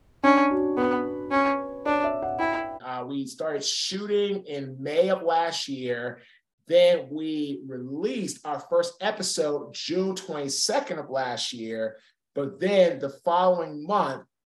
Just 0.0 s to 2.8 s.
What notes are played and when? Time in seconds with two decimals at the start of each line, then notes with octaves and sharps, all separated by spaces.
0.24 C#4 D4
0.51 F#4
0.77 B3 B4
1.31 C#4
1.86 D4 C#5
2.04 E5
2.22 F#5
2.39 E4 G5